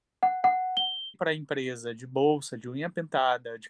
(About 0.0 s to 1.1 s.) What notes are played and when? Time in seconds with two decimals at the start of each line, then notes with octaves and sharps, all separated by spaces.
0.23 F#5
0.44 F#5
0.77 G7